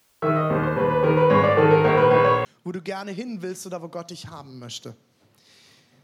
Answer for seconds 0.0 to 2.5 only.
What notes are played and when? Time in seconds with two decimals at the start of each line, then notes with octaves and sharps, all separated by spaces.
0.22 D#3 E5
0.36 D#5
0.50 D#2 C5
0.63 C5
0.76 D#2 B4
0.90 B4
1.03 D#3 A#4
1.17 B4
1.30 G#2 C#5
1.44 D5
1.57 D#3 A4
1.71 A#4
1.84 A#1 A#4
1.97 B4
2.10 A#1 B4
2.24 C#5